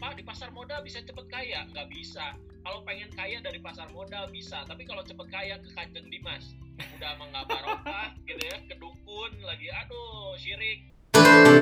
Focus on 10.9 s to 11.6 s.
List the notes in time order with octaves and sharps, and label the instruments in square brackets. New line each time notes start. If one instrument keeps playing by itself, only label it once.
[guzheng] E3 A3 D4 B4
C5
C3 A5